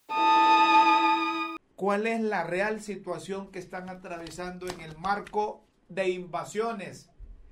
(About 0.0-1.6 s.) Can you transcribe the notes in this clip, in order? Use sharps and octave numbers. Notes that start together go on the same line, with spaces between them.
E4 A5 D#6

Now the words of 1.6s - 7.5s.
¿cuál es la real situación que están atravesando en el marco de invasiones,